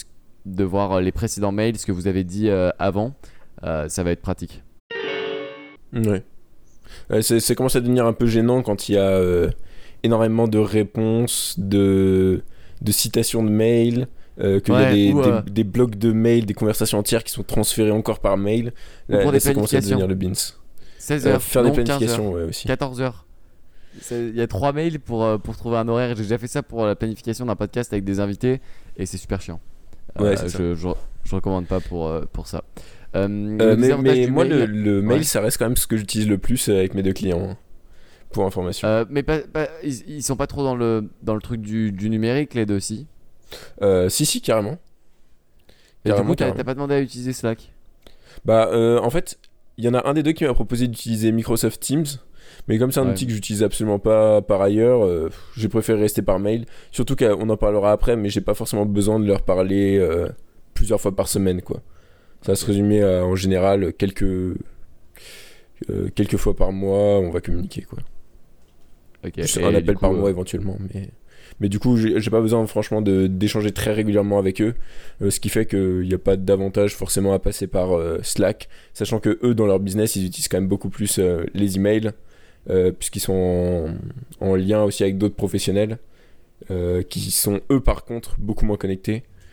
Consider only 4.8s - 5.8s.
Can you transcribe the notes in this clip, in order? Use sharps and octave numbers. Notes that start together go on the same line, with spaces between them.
D4 G4 A4 A#4 C#5